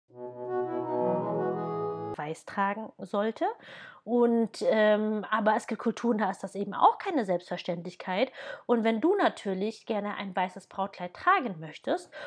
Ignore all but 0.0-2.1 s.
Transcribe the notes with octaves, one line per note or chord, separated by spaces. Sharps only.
B2
B2
B2 F#4
B2 E4
B2 D#4
E3 F#3
E3 G#3
E3 F#4
E3 G#4
A2
A2